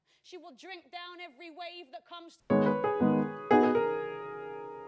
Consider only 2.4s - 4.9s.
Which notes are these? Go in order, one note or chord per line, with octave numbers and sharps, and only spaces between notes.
D#3 G#3 B3 C#5
B4
G#4
D#3 G#3 B3
B3 D#4 F#4 G#4
G#4
A#4